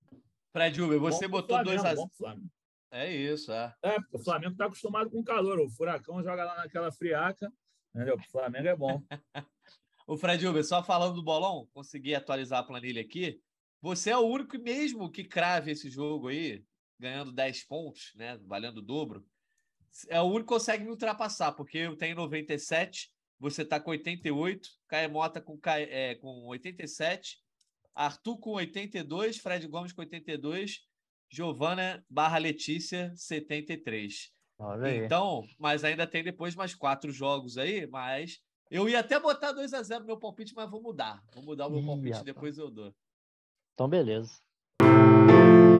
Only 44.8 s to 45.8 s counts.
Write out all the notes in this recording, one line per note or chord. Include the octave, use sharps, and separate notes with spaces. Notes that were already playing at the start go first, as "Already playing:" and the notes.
Already playing: A2 C3
F3 A3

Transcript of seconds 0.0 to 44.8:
Fred Uber, você bom botou dois a é isso, é. É, porque o Flamengo está acostumado com calor. O Furacão joga lá naquela friaca, entendeu? O Flamengo é bom. o Fred Uber, só falando do bolão, consegui atualizar a planilha aqui. Você é o único mesmo que crave esse jogo aí, ganhando 10 pontos, né? Valendo o dobro. É o único que consegue me ultrapassar, porque eu tenho 97, você está com 88, Caemota com, é, com 87, Arthur com 82, Fred Gomes com 82, Giovana barra Letícia 73. Olha aí. Então, mas ainda tem depois mais quatro jogos aí, mas eu ia até botar 2 a 0 no meu palpite, mas vou mudar. Vou mudar o meu Ih, palpite, rapaz. depois eu dou. Então, beleza.